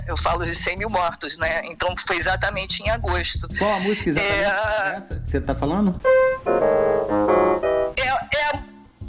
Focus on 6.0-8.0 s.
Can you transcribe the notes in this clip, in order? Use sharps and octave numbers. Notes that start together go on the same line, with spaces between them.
C5
D#3 F#3 G#3 A#3 C4 F4
A2 D#3 G#3
G#2
G#2 F3 F#3
E3 G4 D#5